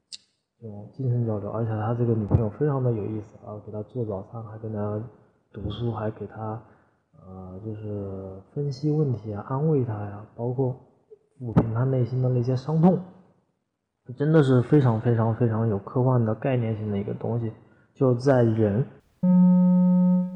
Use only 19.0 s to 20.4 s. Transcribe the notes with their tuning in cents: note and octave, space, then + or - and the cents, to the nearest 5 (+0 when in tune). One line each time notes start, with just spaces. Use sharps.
F#3 -40